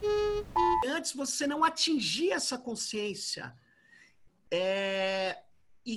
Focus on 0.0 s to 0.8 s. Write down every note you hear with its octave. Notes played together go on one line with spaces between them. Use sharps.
G#4
F4 A5 B5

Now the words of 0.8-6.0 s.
antes você não atingia essa consciência. É, e